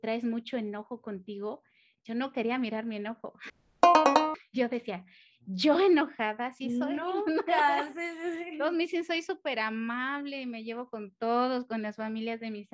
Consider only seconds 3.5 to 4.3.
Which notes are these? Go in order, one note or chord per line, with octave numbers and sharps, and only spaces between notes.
F4
D#4
C#4
D#4